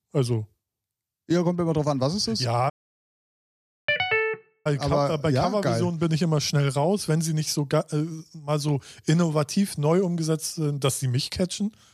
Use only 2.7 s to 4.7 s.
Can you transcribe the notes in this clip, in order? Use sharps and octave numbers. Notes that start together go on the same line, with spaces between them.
D5
F#5
A4